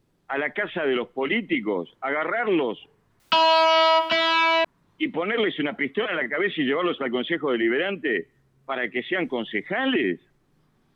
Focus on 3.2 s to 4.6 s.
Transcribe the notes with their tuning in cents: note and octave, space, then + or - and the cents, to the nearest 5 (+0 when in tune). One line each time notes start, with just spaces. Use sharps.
E4 -35
E4 -10